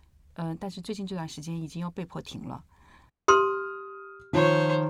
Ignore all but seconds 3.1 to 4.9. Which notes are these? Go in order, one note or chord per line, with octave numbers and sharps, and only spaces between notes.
G4 C6 D#6 F6
D#3 F3 C5 C#5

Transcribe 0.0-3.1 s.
嗯、但是最近这段时间已经又被迫停了，